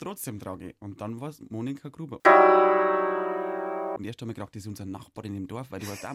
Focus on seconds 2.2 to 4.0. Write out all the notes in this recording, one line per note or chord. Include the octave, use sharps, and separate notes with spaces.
F#3 G3 D#4 E4